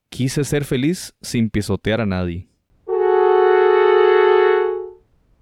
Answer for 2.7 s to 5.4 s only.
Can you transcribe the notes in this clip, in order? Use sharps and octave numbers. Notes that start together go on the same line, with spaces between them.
F#4 G#4 A4